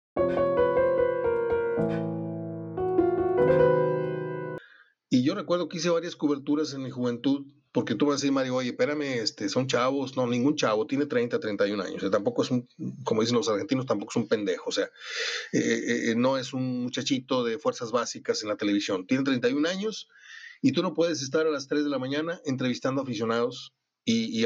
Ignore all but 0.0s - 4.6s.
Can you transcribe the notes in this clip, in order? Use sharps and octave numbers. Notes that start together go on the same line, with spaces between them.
C3 F3 C#5
C#5
B4
C5
B4
A#4
A#4
A2 E3
F#4
F4
F#4
C3 D#3 F#3 B4
C5
B4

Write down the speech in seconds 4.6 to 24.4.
y yo recuerdo que hice varias coberturas en mi juventud, porque tú a decir, Mario, oye, espérame, este, son chavos. No, ningún chavo, tiene 30, 31 años. O sea, tampoco es un, como dicen los argentinos, tampoco es un pendejo. O sea, eh, eh, eh, no es un muchachito de fuerzas básicas en la televisión. Tiene 31 años y tú no puedes estar a las 3 de la mañana entrevistando aficionados y, y